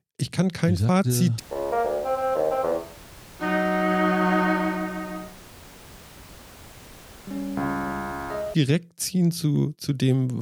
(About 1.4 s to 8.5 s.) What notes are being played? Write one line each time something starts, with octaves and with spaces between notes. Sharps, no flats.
C#2
A#3
D2
C4
C4
D#2
C4
E2
F#3 D#4
G3 C#4
C#2
G#4 D#5 E5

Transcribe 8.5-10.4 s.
direkt ziehen zu, zu dem,